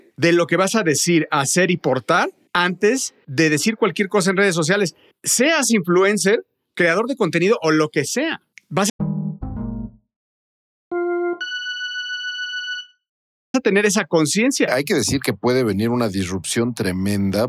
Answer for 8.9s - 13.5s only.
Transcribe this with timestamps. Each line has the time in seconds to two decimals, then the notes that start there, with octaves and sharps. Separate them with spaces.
9.00 D#3 G3 G#3
9.42 G1 D2 G#2 C4
9.56 G1 A#2 G#3 A#3
10.92 F4
11.41 F#6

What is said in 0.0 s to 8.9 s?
de lo que vas a decir, hacer y portar antes de decir cualquier cosa en redes sociales. Seas influencer, creador de contenido o lo que sea vas